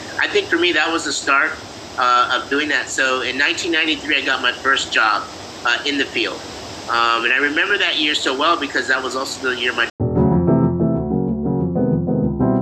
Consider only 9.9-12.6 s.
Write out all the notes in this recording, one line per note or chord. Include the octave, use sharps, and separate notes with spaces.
E1
D2 C#3 F#3
F2
C3 E3 A3
F2
C3 E3 A3
D2
C#3 F#3 A#3
D2
C#3 F#3 A#3
F2
C3 D#3 G#3 B3
F2
C3 D#3 G#3 B3
C#2
B2 G3 C4 E4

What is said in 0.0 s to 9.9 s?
I think for me, that was the start uh, of doing that. So in 1993, I got my first job uh, in the field. Um, and I remember that year so well because that was also the year my